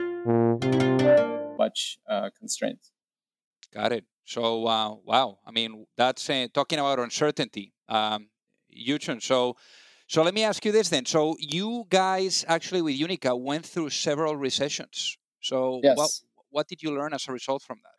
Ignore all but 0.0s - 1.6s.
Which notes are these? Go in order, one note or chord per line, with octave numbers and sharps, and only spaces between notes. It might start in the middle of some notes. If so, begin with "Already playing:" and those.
Already playing: F4
A#2
C3 F4
E4
F4
D4
A#3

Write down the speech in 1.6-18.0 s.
much uh, constraints. Got it. So, uh, wow. I mean, that's uh, talking about uncertainty. Um, Yuchun. So, so let me ask you this then. So, you guys actually with Unica went through several recessions. So, yes. what what did you learn as a result from that?